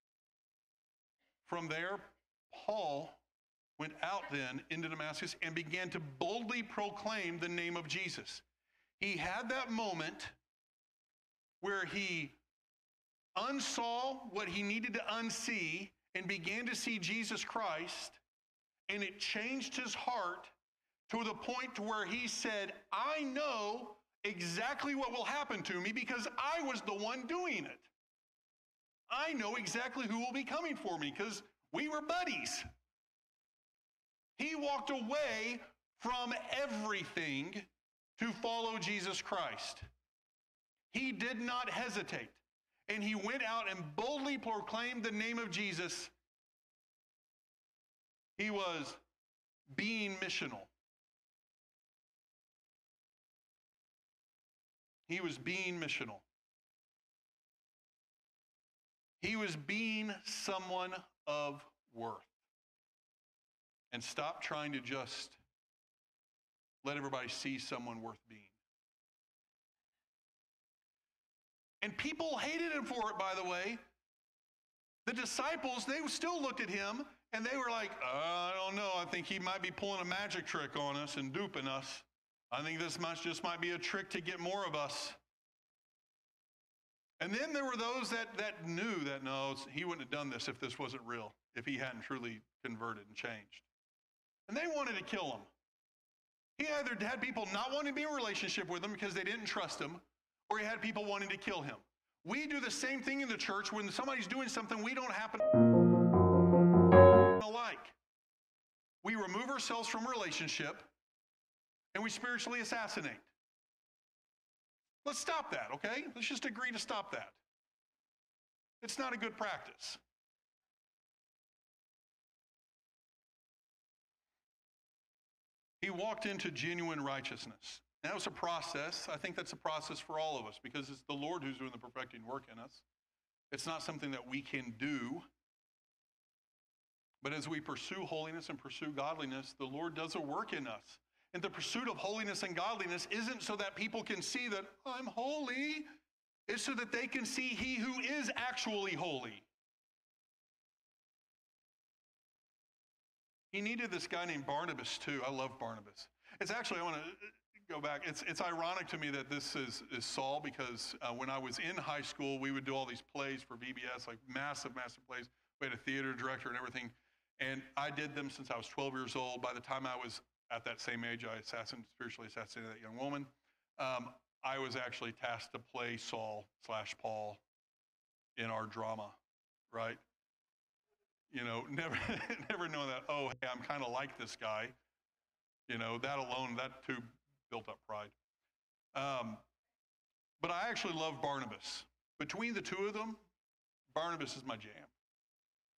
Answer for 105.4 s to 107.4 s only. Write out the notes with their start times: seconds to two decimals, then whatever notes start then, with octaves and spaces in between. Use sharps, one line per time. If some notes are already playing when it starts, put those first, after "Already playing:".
Already playing: D#5
105.53 A#2
105.73 F3
105.93 F3
106.13 F#2
106.33 F3
106.53 F3
106.73 F#2
106.92 F#2 C#5
107.12 F#2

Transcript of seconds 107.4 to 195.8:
to like. We remove ourselves from relationship and we spiritually assassinate. Let's stop that, okay? Let's just agree to stop that. It's not a good practice. He walked into genuine righteousness. that was a process. I think that's a process for all of us because it's the Lord who's doing the perfecting work in us. It's not something that we can do. But as we pursue holiness and pursue godliness, the Lord does a work in us. And the pursuit of holiness and godliness isn't so that people can see that I'm holy, it's so that they can see He who is actually holy. He needed this guy named Barnabas too. I love Barnabas. It's actually, I want to go back. It's, it's ironic to me that this is, is Saul because uh, when I was in high school, we would do all these plays for VBS, like massive, massive plays. We had a theater director and everything. And I did them since I was 12 years old. By the time I was at that same age, I assassinated, spiritually assassinated that young woman. Um, I was actually tasked to play Saul slash Paul in our drama, right? you know, never, never knowing that, oh, hey, I'm kind of like this guy. You know, that alone, that too built up pride. Um, but I actually love Barnabas. Between the two of them, Barnabas is my jam.